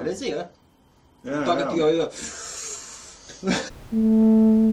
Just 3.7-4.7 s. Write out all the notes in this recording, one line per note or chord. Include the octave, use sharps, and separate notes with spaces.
A3